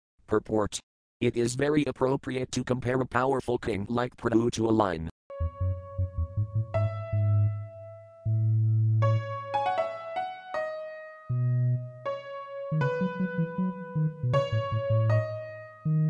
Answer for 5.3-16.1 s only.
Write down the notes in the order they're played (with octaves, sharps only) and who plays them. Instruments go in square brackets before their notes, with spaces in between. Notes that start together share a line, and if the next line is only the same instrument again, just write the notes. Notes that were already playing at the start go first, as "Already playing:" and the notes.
Already playing: [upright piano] C#5
[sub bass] E2
F#2
F#2
E2
G#2
A2
[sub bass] G#2 [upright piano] E5
[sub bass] G#2
A2
[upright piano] C#5
G#5
F#5
E5
F#5
D#5
[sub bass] B2
[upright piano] C#5
[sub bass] D#3
[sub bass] C#3 [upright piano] B4
[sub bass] F#3
F#3
E3
F#3
D#3
B2
[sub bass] C#3 [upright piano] C#5
[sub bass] A2
A2
A2
[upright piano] D#5
[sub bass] D#3